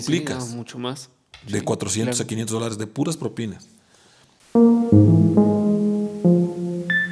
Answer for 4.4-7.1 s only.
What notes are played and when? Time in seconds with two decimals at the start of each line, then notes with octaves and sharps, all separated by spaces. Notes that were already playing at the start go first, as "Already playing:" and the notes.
4.55 A#3
4.92 G#2
5.08 E3
5.37 G#3
6.25 F3
6.90 A6